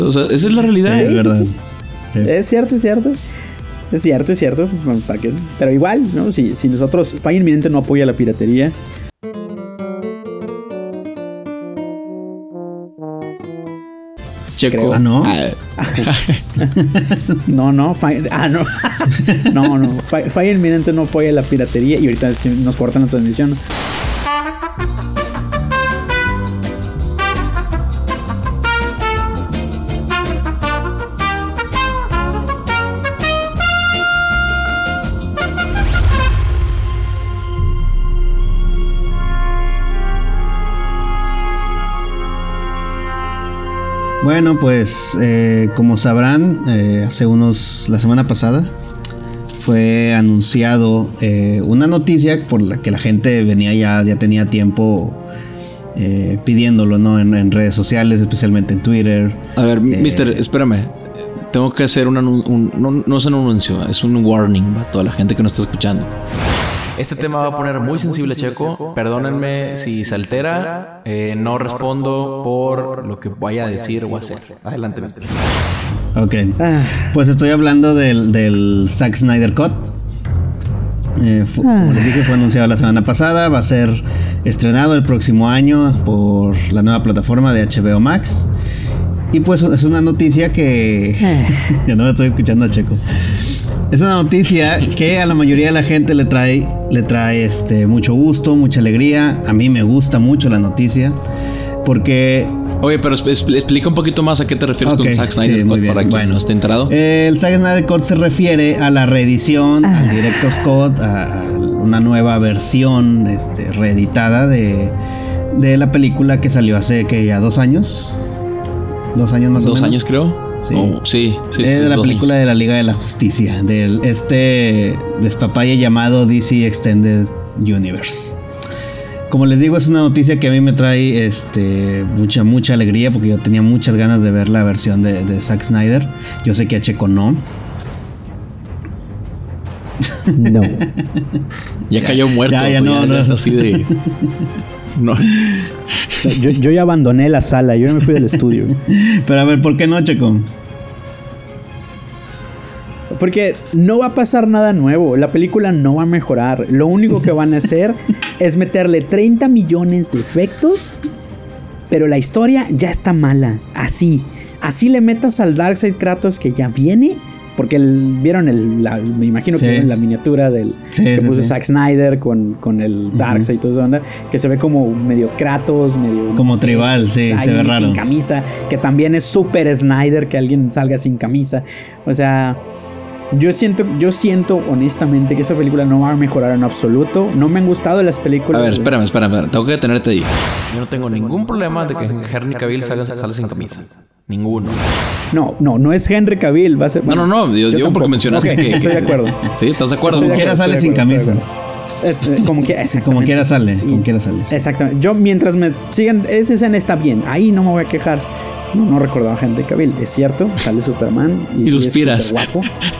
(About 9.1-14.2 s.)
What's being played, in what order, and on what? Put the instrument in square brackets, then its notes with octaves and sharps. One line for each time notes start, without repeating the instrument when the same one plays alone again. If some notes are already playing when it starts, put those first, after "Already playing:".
[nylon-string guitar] A3
[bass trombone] F3 [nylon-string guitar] G#3
[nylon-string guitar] G#3
G3
[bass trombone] F#3 [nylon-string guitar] G3
[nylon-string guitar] A3
[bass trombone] F3 [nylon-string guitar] A#3
[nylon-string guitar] A3
A#3
[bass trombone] F#3 [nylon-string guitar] D4
[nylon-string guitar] D#4
D#4
[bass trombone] F3 [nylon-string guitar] D4
[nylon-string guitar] D4
[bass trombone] F3
[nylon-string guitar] D#4
[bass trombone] F#3
F3
D#3
[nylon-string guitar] F#4
F#4
[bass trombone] E3 [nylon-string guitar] F4
[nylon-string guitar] E4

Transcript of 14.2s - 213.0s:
Checo. Creo. Ah, ¿no? No, no, Fire, ah, no. no, no. Fire Inminente no apoya la piratería y ahorita nos cortan la transmisión. Bueno, pues eh, como sabrán, eh, hace unos, la semana pasada, fue anunciado eh, una noticia por la que la gente venía ya, ya tenía tiempo eh, pidiéndolo, ¿no? En, en redes sociales, especialmente en Twitter. A ver, mister, espérame. Tengo que hacer un- no, no es un anuncio, es un warning para toda la gente que nos está escuchando. Este tema va a poner muy sensible a Checo. Perdónenme si se altera. Eh, no respondo por lo que vaya a decir o hacer. Adelante, mister. Ok. Ah, Pues estoy hablando del, del Zack Snyder Cut. Eh, fu- Como les dije, fue anunciado la semana pasada. Va a ser estrenado el próximo año por la nueva plataforma de HBO Max. Y pues es una noticia que. ya no me estoy escuchando a Checo. Es una noticia que a la mayoría de la gente le trae, le trae este, mucho gusto, mucha alegría. A mí me gusta mucho la noticia. Porque Oye, pero explica un poquito más a qué te refieres con Zack Snyder sí, para quien Bueno. no esté enterado. El Zack Snyder Cut se refiere a la reedición, al Director's Cut, a, una nueva versión este, reeditada de, de la película que salió hace que ya dos años. Dos años más o Dos menos. años, creo. Sí. Oh, sí, sí, Eh, sí, de la película años. de la Liga de la Justicia, del este despapalle llamado DC Extended Universe. Como les digo, es una noticia que a mí me trae este, mucha, mucha alegría porque yo tenía muchas ganas de ver la versión de, de Zack Snyder. Yo sé que a Checo no. no. Ya cayó muerto. Ya, ya pues, no, no. es así de. No. Yo, yo ya abandoné la sala, yo ya me fui del estudio. Pero a ver, ¿por qué no, Checo? Porque no va a pasar nada nuevo. La película no va a mejorar. Lo único que van a hacer es meterle 30 millones de efectos. Pero la historia ya está mala. Así. Así le metas al Darkseid Kratos que ya viene. Porque el- vieron el. la- me imagino que Sí. vieron la miniatura del Sí, que sí, puso sí. Zack Snyder con, con el Darkseid y todo eso. onda, Que se ve como medio Kratos, medio. Como tribal, sí, se ve raro. Sin camisa. Que también es súper Snyder que alguien salga sin camisa. O sea. Yo siento, yo siento honestamente que esa película no va a mejorar en absoluto. No me han gustado las A películas. ver, de- espérame, espérame. espérame. Tengo que detenerte ahí. Yo no tengo ningún problema de que Henry Cavill salga, salga sin camisa. Ninguno. No, no, no es Henry Cavill. Va a ser, No, no, no. Yo, yo digo porque mencionaste Ok, que. Estoy de acuerdo. Sí, ¿estás de acuerdo? Como quiera sale sin camisa. Es, como que, exactamente. Como quiera sale, como Y- quiera sale. Exactamente. Yo mientras me sigan, esa escena está bien. Ahí no me voy a quejar. No, no recordaba a Henry Cavill. Es cierto, sale Superman. Y es suspiras. superguapo.